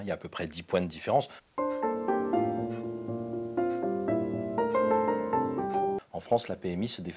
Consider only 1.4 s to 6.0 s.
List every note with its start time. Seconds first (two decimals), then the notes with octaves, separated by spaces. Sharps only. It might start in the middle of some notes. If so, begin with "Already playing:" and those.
1.58 D4 C5 C6
1.83 A#3 A4 A5
2.08 A#3 G4 G5
2.33 A2 F4 F5
2.58 A#2
2.83 F4
3.08 A#2
3.33 F4
3.57 C4 F4 F5
3.83 G3 F4 F5
4.08 A#2 E4 E5
4.33 A#2
4.57 A3 A#4 A#5
4.74 C5 C6
4.83 A3
4.91 A4 A5
5.07 D4 A#4 A#5
5.33 C3 A4 A5
5.57 G3 G4 G5
5.74 G4 G5
5.83 G3